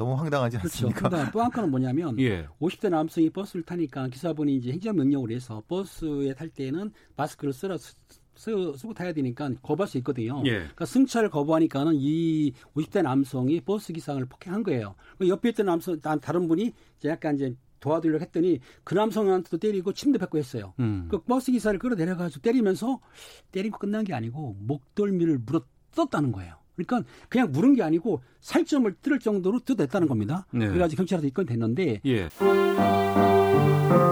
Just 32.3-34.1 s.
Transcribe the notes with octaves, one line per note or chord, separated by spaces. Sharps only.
G3 F4
G2 G4
G2 G4
D3
F3